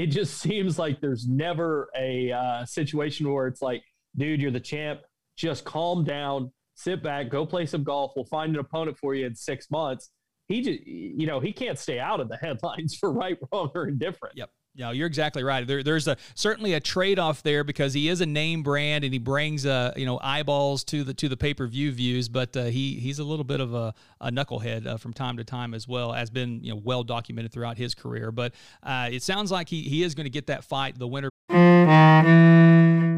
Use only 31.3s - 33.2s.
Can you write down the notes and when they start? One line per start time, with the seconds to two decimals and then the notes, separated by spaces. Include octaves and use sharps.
31.52 F3
31.88 D#3
32.25 E3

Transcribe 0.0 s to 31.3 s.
it just seems like there's never a uh, situation where it's like, dude, you're the champ. Just calm down, sit back, go play some golf. We'll find an opponent for you in six months he just you know he can't stay out of the headlines for right, wrong, or indifferent. Yep. Yeah, you're exactly right. There, there's a certainly a trade off there because he is a name brand and he brings uh you know eyeballs to the to the pay per view views, but uh, he he's a little bit of a, a knucklehead uh, from time to time as well, as been you know well documented throughout his career. But uh, it sounds like he he is going to get that fight, the winner